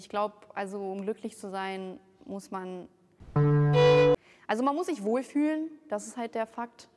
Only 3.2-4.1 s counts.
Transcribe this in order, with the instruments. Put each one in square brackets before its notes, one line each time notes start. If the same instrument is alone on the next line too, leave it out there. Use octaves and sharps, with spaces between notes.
[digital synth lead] D3
[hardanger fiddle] B4